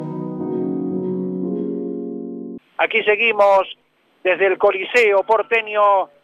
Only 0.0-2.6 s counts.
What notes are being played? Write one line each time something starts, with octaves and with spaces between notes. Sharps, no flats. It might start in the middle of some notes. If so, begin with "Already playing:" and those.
Already playing: D#3 F#3 B3 D#4
C#3 F#3 A#3 D#4 F#4
C#3 F#3 B3
G3 A#3 C#4 F4 G#4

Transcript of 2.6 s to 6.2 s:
Aquí seguimos desde el Coliseo porteño